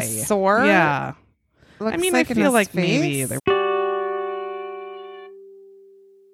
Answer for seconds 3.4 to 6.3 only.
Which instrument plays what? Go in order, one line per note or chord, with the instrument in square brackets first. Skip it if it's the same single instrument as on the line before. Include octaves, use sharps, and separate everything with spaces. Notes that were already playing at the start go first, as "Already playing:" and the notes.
[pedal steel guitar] F#4 D5 [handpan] G4